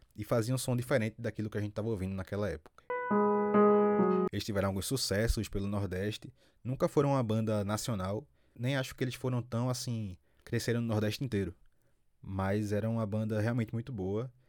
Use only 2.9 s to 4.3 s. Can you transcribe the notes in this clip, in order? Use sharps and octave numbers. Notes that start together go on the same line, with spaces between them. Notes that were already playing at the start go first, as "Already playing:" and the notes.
Already playing: B4
G#3
G#3
F#3